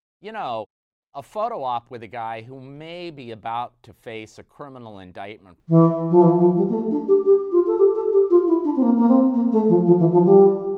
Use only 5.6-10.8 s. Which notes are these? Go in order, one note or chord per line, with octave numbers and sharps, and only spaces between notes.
E3
F3
E3
F3
G3
A#3
A3
D4
G4
G4
F4
A4
G4
A4
G4
F4
E4
D4
C4
A#3
A#3
C4
A#3
A3
F3
F3
E3
F3
G3